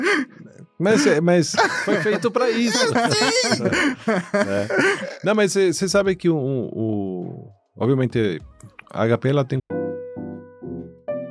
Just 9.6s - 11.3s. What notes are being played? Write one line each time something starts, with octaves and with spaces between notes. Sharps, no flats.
G2 E3 B3 D4 F4 B4
G2 E3 B3 D4 F4
E2 C3 F3 B3
C3 F3 B3 D5